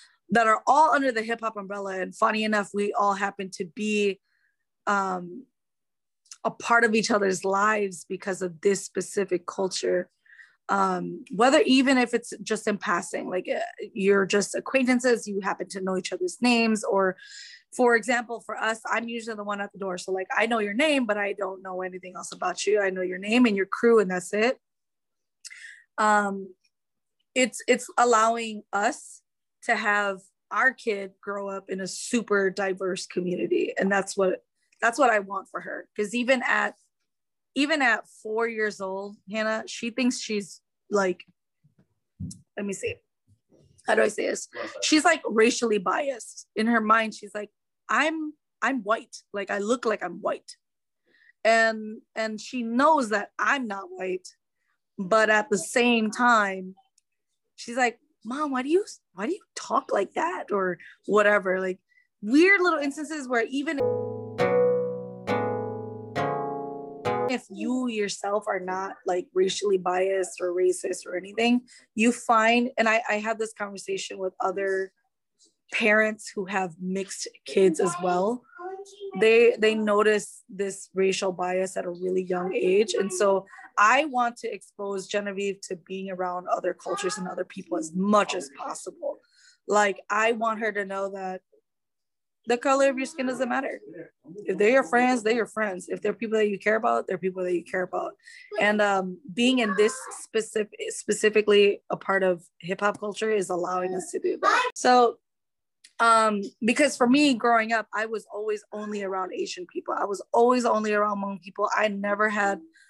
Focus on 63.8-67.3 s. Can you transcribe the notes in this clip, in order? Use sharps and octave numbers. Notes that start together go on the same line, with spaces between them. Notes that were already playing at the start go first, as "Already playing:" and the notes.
Already playing: A2 G#3 B3
B2 F#3 B3 D4
A2 G#3 B3 D4
D3 F3 G#3 C#4
B2 G#3 B3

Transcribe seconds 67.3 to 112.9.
if you yourself are not like racially biased or racist or anything, you find and I I had this conversation with other parents who have mixed kids as well they they notice this racial bias at a really young age. And so i want to expose genevieve to being around other cultures and other people as much as possible. Like i want her to know that the color of your skin doesn't matter. If they're your friends they're your friends. If they're people that you care about they're people that you care about. And um, being in this specific specifically a part of hip-hop culture is allowing us to do that. So um, because for me growing up, I was always only around Asian people. I was always only around Hmong people. I never had,